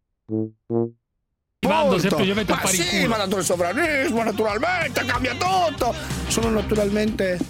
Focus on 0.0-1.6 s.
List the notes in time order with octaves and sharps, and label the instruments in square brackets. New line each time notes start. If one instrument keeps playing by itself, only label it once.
[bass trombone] A2
A#2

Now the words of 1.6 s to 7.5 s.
mando appunto. semplicemente a ma fare in sì, culo. ma dato il sovranismo, naturalmente, cambia tutto. Sono naturalmente,